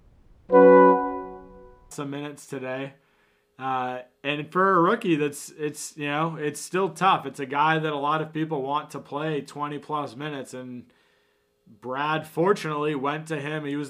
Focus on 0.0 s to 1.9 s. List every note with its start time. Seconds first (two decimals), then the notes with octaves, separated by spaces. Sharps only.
0.51 F#3 C#4 F#4 B4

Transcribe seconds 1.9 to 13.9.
some minutes today. Uh, and for a rookie, that's it's you know it's still tough. It's a guy that a lot of people want to play 20 plus minutes, and Brad fortunately went to him. He was